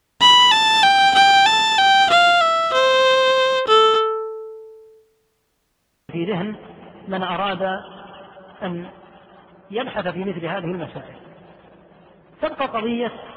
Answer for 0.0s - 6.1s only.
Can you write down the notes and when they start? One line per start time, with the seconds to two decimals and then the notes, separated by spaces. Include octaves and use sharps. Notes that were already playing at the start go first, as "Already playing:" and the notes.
0.21 B5
0.52 A5
0.83 G5
1.15 G5
1.46 A5
1.78 G5
2.10 F5
2.41 E5
2.73 C5
3.67 A4